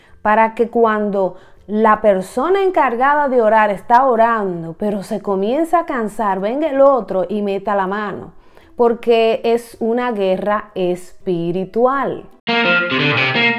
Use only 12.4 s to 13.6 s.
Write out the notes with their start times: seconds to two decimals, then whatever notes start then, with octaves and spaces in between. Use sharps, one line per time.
12.49 A#3
12.65 F3
12.92 C3
13.00 D3
13.12 A#2
13.17 C3
13.35 A#3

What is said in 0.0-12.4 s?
para que cuando la persona encargada de orar está orando, pero se comienza a cansar, venga el otro y meta la mano, porque es una guerra espiritual